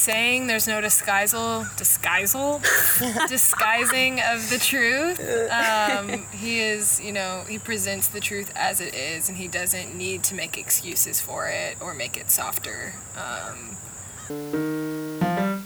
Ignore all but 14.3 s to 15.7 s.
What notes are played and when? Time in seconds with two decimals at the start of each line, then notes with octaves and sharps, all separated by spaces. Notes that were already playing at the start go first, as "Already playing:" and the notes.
Already playing: D3
14.53 D#3
15.21 F3
15.37 G3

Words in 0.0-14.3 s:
saying. There's no disguisal, disguisal, disguising of the truth. Um, he is, you know, he presents the truth as it is, and he doesn't need to make excuses for it or make it softer. Um,